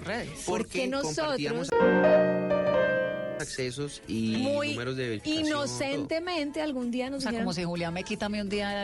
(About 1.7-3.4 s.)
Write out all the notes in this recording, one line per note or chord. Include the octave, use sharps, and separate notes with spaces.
A#4
F#3 A#3 D4 C5
D#5
D5
D5
C5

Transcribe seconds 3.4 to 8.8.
accesos y Muy números de verificación. todo. inocentemente algún día nos O sea, dijeron- como si Julián me quita a mí un día